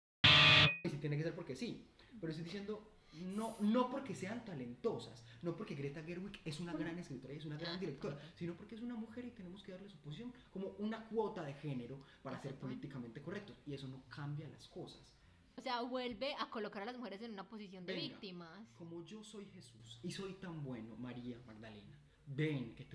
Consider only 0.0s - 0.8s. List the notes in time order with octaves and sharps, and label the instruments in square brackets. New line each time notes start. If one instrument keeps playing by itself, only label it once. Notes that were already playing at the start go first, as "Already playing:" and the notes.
[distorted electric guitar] D3 D#4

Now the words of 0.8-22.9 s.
y si tiene que ser porque sí. Pero estoy diciendo, no, no porque sean talentosas, no porque Greta Gerwig es una gran escritora y es una gran directora, sino porque es una mujer y tenemos que darle su posición como una cuota de género para ser políticamente correctos. Y eso no cambia las cosas. O sea, vuelve a colocar a las mujeres en una posición de Venga. víctimas. Como yo soy Jesús y soy tan bueno, María Magdalena, ven que te